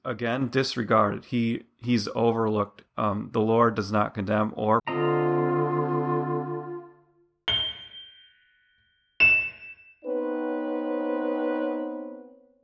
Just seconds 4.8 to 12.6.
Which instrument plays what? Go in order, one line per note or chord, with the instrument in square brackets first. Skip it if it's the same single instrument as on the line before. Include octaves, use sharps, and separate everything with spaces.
[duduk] D3 [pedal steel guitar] C4 D#5 A#5 [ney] F4
[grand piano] G7
E7
[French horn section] B3 C4 D#4 B4 C#5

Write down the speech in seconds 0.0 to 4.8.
again disregarded. He he's overlooked. Um, the Lord does not condemn or